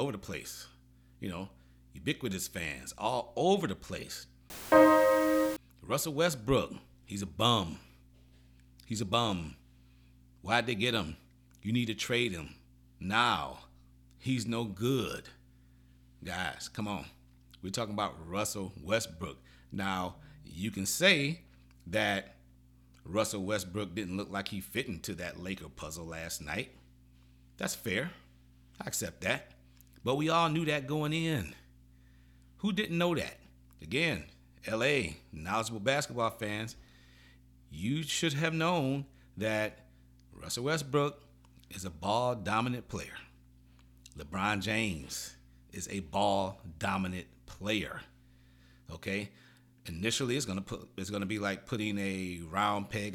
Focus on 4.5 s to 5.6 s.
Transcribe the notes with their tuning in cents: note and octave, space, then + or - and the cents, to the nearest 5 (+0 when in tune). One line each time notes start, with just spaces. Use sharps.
D#4 +0 C5 +15